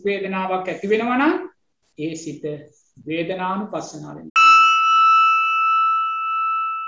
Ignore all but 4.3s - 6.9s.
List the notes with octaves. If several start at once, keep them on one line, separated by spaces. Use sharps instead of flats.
E6 E7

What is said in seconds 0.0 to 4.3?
වේදනාවක් ඇති වෙනවා නම් ඒ සිත වේදනානුපස්සනාවෙන්